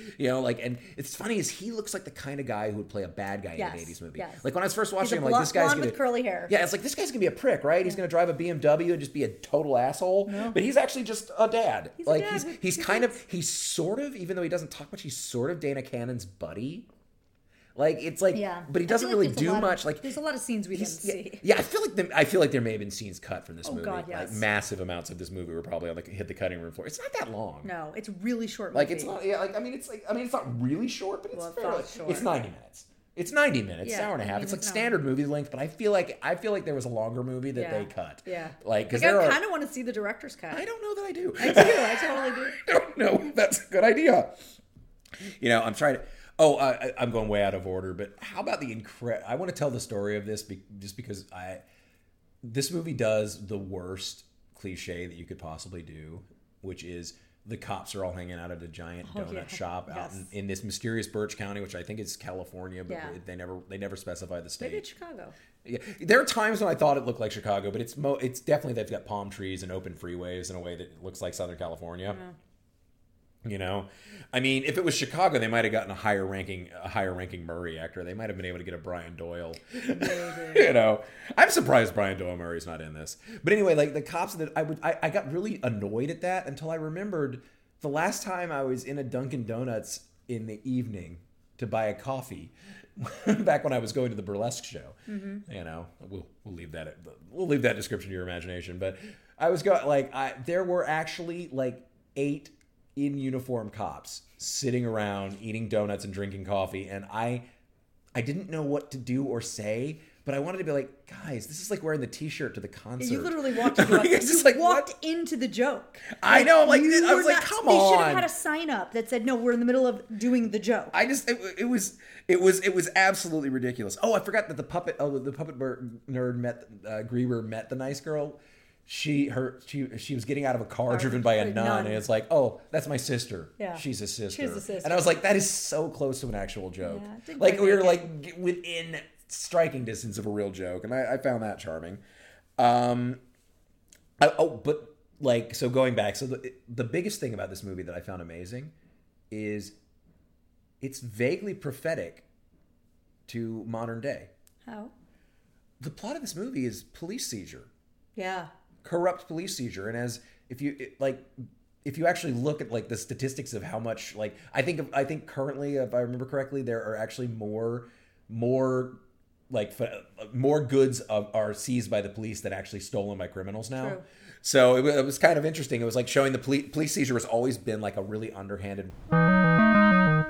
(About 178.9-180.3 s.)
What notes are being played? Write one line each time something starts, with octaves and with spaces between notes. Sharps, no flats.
E3 D#4
F#3
E3
A3
G#3
F#3
D#3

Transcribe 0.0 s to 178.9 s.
you know. Like, and it's funny is he looks like the kind of guy who would play a bad guy Yes, in an '80s movie. yes. Like when I was first watching him, like this guy's gonna with curly hair. yeah, it's like this guy's gonna be a prick, right? He's gonna drive a BMW and just be a total asshole. But he's actually just a dad. He's a like dad he's he's kind of he's sort of even though he doesn't talk much, he's sort of Dana Cannon's buddy. Like it's like, Yeah, but he doesn't feel like really do lot of- much. Like there's a lot of scenes we didn't He's- yeah, see. Yeah, I feel like the, I feel like there may have been scenes cut from this Oh, movie. God, Like yes. massive amounts of this movie were probably on the hit the cutting room floor. It's not that long. No, it's really short. Like movie. it's not. Yeah, like I mean, it's like I mean, it's not really short, but it's Well, it's fairly. short. It's ninety minutes. It's 90 minutes, Yeah, hour and a half. mean, it's like it's standard movie length, but I feel like I feel like there was a longer movie that Yeah. they cut. Yeah. Like because Like, I kind of want to see the director's cut. I don't know that I do. I do. I totally do. I don't know. That's a good idea. You know, I'm trying to. Oh, I, I- I'm going way out of order, but how about the incredible? I want to tell the story of this be- just because I. This movie does the worst cliche that you could possibly do, which is the cops are all hanging out at a giant Oh, donut yeah. shop out Yes. in, in this mysterious Birch County, which I think is California, but Yeah. they never they never specify the state. Maybe it's Chicago. Yeah, there are times when I thought it looked like Chicago, but it's mo- it's definitely they've got palm trees and open freeways in a way that looks like Southern California. You know, I mean, if it was Chicago, they might have gotten a higher ranking a higher ranking Murray actor. They might have been able to get a Brian Doyle. you know, I'm surprised Brian Doyle Murray's not in this. But anyway, like the cops that I would I, I got really annoyed at that until I remembered the last time I was in a Dunkin' Donuts in the evening to buy a coffee. back when I was going to the burlesque show, mm-hmm. you know, we'll we'll leave that at, we'll leave that description to your imagination. But I was going like I there were actually like eight in uniform cops sitting around eating donuts and drinking coffee, and I I didn't know what to do or say, but I wanted to be like, guys, this is like wearing the T-shirt to the concert. You literally walked into Like. You like, walked what? into the joke. I know, like I was were like, not- come they should have had a sign up that said, "No, we're in the middle of doing the joke." I just it, it was it was it was absolutely ridiculous. Oh, I forgot that the puppet oh the puppet nerd met uh, Greeber met the nice girl. She her she she was getting out of a car driven by a nun, nun. and it's like, oh, that's my sister. Yeah. she's a sister. She's a sister. And I was like, that is so close to an actual joke. Yeah, like we were like within striking distance of a real joke, and I, I found that charming. Um, I, oh, but like so going back, so the the biggest thing about this movie that I found amazing is it's vaguely prophetic to modern day. How? The plot of this movie is police seizure, Yeah. Corrupt police seizure, and as if you it- like, if you actually look at like the statistics of how much like I think I think currently, if I remember correctly, there are actually more more like more goods of, are seized by the police than actually stolen by criminals now. True. So it, it was kind of interesting. It was like showing the police, police seizure has always been like a really underhanded